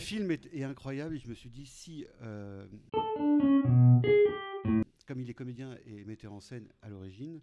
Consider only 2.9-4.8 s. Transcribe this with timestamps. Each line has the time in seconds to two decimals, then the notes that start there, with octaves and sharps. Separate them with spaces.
2.94 A4
3.16 D4
3.40 C#4
3.65 B2
4.04 G#4
4.25 G4
4.65 A2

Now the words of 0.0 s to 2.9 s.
film est, est incroyable et je me suis dit si, euh,